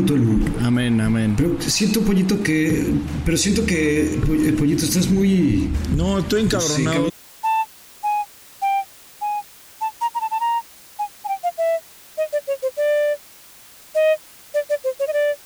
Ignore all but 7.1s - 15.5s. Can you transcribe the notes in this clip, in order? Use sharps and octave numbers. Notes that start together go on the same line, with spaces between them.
A5
G#5
G5
G#5
A5
A#5
A#5
A5
A5
A#5
G#5
G#5
G5
F5
E5
D#5
D5
C#5
C5
D5
D#5
D5
D5
C5
C#5
D#5
D5